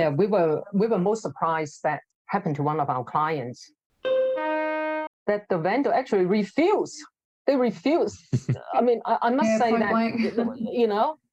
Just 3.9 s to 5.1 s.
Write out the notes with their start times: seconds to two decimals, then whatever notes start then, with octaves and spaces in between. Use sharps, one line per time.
4.05 C5
4.37 D#4